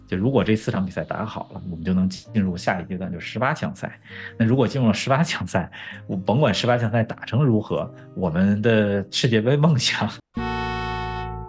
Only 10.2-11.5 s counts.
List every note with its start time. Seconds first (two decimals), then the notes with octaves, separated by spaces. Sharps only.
10.37 A1 A#3 F#4 A4